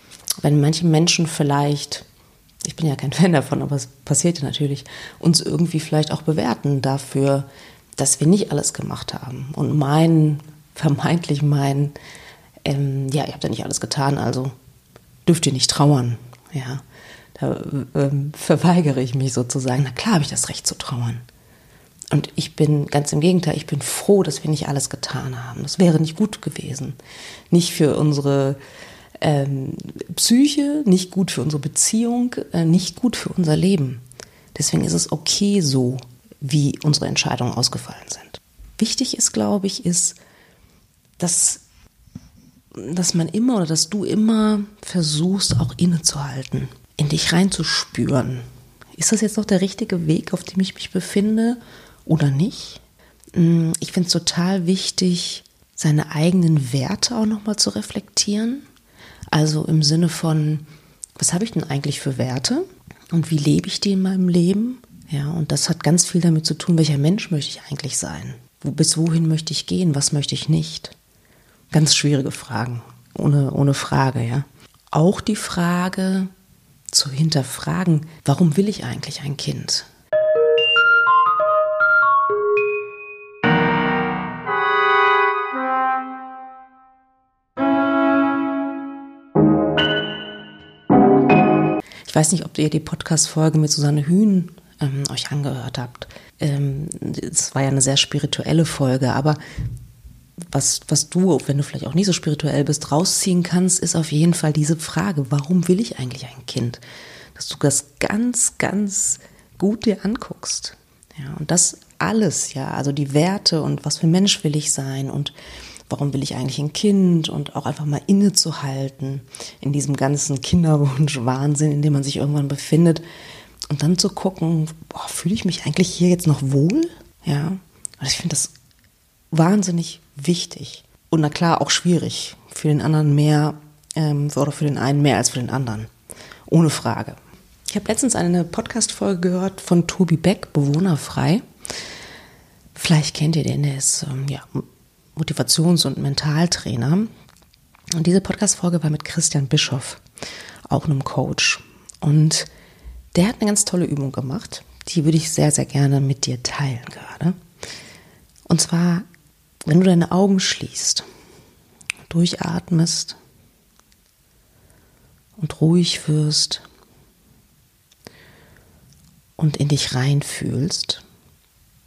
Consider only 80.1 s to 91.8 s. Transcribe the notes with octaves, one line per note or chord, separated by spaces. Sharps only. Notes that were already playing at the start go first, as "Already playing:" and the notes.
D#5
A#4
F7
F6
C6
D#6
D#5
F6
C#6
G#4
D#7
B1 E2 D#3 A#4 F#5
G4 G#4 C#5 F#5 B5 D#6
C4
C#4 E4
D#2 G#3 D#4
F#6 F7 F#7
C#3 G3 G#3 B3 G4 F#5
G#1 G#3 F#5 D#7